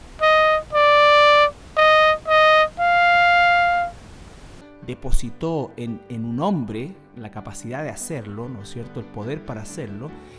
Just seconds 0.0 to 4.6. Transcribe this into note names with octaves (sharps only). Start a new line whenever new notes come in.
D#5
D5
D#5
D#5
F5